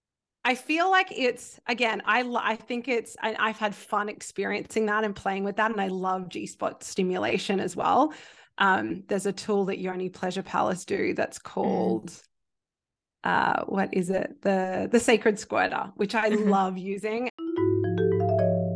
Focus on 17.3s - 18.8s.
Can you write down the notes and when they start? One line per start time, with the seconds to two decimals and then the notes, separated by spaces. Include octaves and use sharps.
17.39 E4
17.47 F4
17.56 G#2 E4 F#4
17.84 F3
17.98 G4 A4
18.12 G#2
18.20 F5
18.29 E5
18.39 F3 C#5 D#5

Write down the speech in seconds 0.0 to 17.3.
I feel like it's again. I I think it's. I, I've had fun experiencing that and playing with that, and I love G spot stimulation as well. Um, there's a tool that Yoni Pleasure Palace do that's called. Uh, what is it? The the Sacred Squirter, which I Mhm. love using,